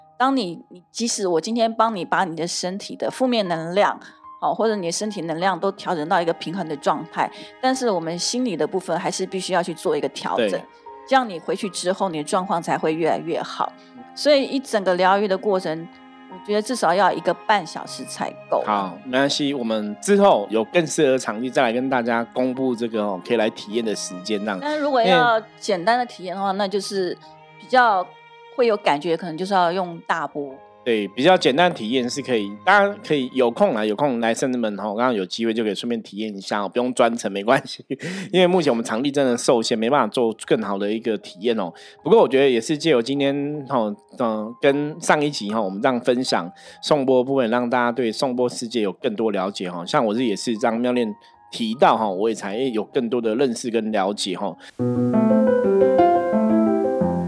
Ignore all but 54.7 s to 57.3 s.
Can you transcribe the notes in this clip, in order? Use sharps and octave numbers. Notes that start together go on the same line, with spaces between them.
B2
B2
A3
C4
B4
G3
C4
F4
C5
A3
E4
G4
C4
F2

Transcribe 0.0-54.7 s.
当你你即使我今天帮你把你的身体的负面能量，好或者你的身体能量都调整到一个平衡的状态，但是我们心理的部分还是必须要去做一个调整，这样你回去之后你的状况才会越来越好。所以一整个疗愈的过程，我觉得至少要一个半小时才够。好，没关系，我们之后有更适合场地再来跟大家公布这个哦，可以来体验的时间。那但如果要简单的体验的话，那就是比较。会有感觉，可能就是要用大波。对，比较简单体验是可以，当然可以有空啊，有空来圣子门哈，刚刚有机会就可以顺便体验一下，不用专程没关系。因为目前我们场地真的受限，没办法做更好的一个体验哦。不过我觉得也是借由今天哈，嗯，跟上一集哈，我们这样分享颂波部分，让大家对颂波世界有更多了解哈。像我这也是这样妙念。提到哈，我也才有更多的认识跟了解哈。